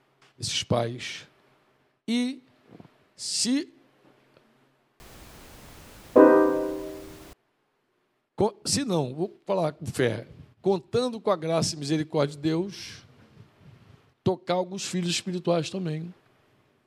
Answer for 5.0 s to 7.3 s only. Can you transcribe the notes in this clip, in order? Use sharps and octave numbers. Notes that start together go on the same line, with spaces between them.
C#4 D#4 G4 B4 C5 D#5